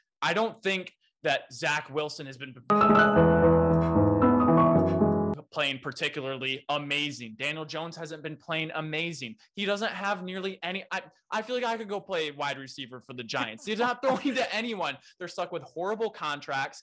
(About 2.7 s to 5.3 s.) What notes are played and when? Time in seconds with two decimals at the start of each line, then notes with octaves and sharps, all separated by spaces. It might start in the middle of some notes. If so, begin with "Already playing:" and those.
Already playing: G#3 D#6
2.81 E6
2.89 G#3
2.95 E6
2.99 F#6
3.16 E2
3.42 E2
3.69 E3
3.95 G#2
4.22 B3 E6
4.40 D#6
4.48 E3
4.57 C#6
4.75 F#2
5.01 G#3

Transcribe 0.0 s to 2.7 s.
I don't think that Zach Wilson has been